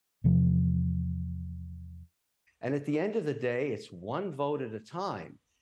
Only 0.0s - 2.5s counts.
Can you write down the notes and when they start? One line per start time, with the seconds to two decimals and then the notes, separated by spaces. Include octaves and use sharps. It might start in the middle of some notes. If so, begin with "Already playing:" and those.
0.24 E2 C3 F3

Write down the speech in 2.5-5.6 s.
And at the end of the day, it's one vote at a time.